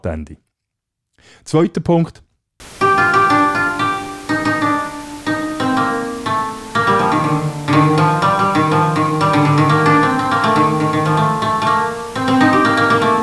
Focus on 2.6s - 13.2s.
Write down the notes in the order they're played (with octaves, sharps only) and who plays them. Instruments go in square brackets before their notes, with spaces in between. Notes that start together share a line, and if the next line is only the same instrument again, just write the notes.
[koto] G4
F4
G4
D4
F4
G4
D#4
D#4
D4
D#4
C4
A#3
A3
A#3
G3
F3
D#3
D3
D3 D#3
F3
G3
G3
D#3
F3
D#3
G3
D3
D3
D#3
A#3
D4
C4
C4
A#3
A3
D#3
D#3
D#3
F3
A3
A3
A3
A#3
C4
C4
D#4
G4
A#3
A#3
A#3
A3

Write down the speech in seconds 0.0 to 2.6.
Ende. Zweiter Punkt.